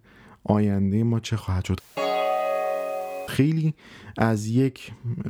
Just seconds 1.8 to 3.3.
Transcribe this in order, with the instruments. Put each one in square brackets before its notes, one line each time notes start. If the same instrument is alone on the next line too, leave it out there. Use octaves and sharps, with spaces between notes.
[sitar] F#2 G#4 C#5 [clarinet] D#5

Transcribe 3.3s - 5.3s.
خیلی از یک